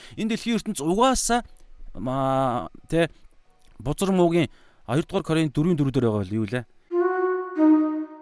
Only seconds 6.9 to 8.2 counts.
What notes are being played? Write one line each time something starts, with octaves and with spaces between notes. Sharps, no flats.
F4
F#4
D#4